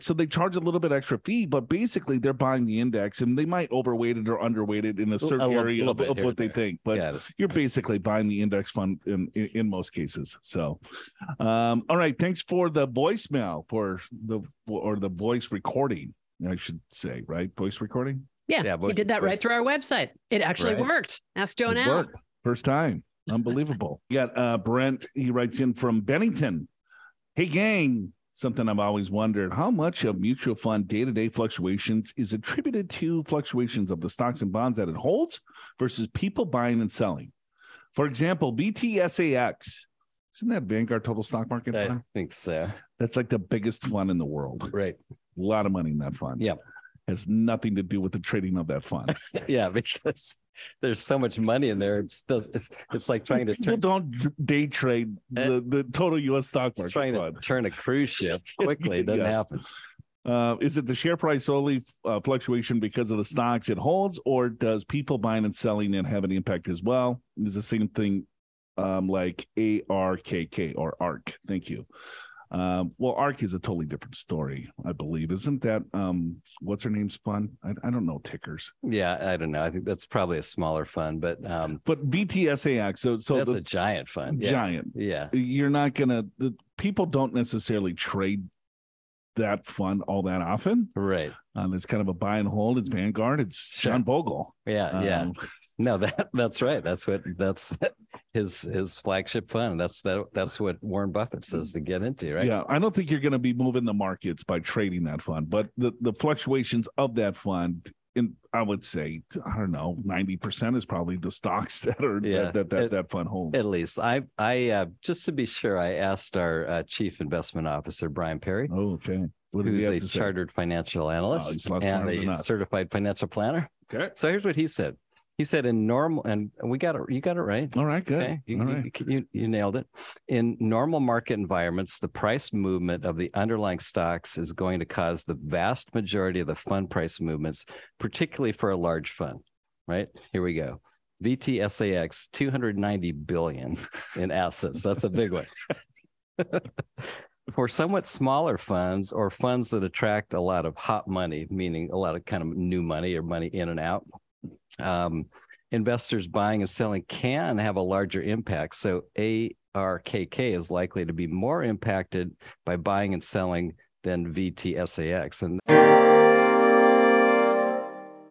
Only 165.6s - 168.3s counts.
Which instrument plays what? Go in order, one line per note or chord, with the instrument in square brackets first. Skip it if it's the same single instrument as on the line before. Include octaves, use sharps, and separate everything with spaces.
[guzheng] D#3 G4 [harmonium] G3 C4 [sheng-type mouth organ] A#3 D5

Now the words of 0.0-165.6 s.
So they charge a little bit extra fee, but basically they're buying the index, and they might overweight it or underweight it in a certain a area little, little of, of what they think. But yeah, you're basically buying the index fund in, in, in most cases. So, um, all right, thanks for the voicemail for the or the voice recording. I should say, right? Voice recording. Yeah, yeah voice, did that voice. right through our website. It actually right. worked. Ask Joe now. Worked. First time. Unbelievable. you got uh, Brent. He writes in from Bennington. Hey, gang. Something I've always wondered how much of mutual fund day to day fluctuations is attributed to fluctuations of the stocks and bonds that it holds versus people buying and selling. For example, VTSAX, Isn't that Vanguard Total Stock Market? I fund? think so. That's like the biggest fund in the world. Right. A lot of money in that fund. Yeah. Has nothing to do with the trading of that fund. yeah, because there's so much money in there. It's still it's, it's like trying to People turn, don't day trade the, eh. the total US stock market. trying fund. to turn a cruise ship quickly. It doesn't yes. happen. Uh, is it the share price solely uh, fluctuation because of the stocks it holds, or does people buying and selling it have an impact as well? Is the same thing um, like ARKK or ARK? Thank you. Um, well, Ark is a totally different story, I believe. Isn't that um, what's her name's fun? I, I, don't know tickers. Yeah, I don't know. I think that's probably a smaller fund, but um, but VTSAX. So so that's the, a giant fund. Giant. Yeah. You're not gonna. The people don't necessarily trade that fund all that often. Right. Um, it's kind of a buy and hold. It's Vanguard. It's sure. John Bogle. Yeah. Um, yeah. No, that that's right. That's what that's his his flagship fund. That's that that's what Warren Buffett says to get into, right? Yeah, I don't think you're going to be moving the markets by trading that fund, but the the fluctuations of that fund in I would say I don't know, 90% is probably the stocks that are yeah, that that, that, at, that fund holds. At least I I uh, just to be sure I asked our uh, chief investment officer Brian Perry. Oh, okay. Who's a chartered financial analyst oh, and a certified financial planner. Okay. So here's what he said. He said in normal, and we got it. You got it right. All right, good. Okay? You, All right. You, you, you, nailed it. In normal market environments, the price movement of the underlying stocks is going to cause the vast majority of the fund price movements, particularly for a large fund. Right here we go. VTSAX 290 billion in assets. That's a big one. for somewhat smaller funds or funds that attract a lot of hot money, meaning a lot of kind of new money or money in and out, um, investors buying and selling can have a larger impact. So ARKK is likely to be more impacted by buying and selling than VTSAX, and